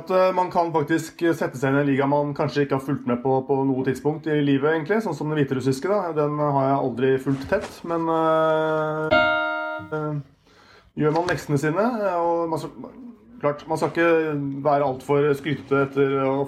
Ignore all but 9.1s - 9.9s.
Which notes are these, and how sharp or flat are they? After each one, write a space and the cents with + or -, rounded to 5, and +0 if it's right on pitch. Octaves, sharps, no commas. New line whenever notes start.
D#4 +0 F5 +0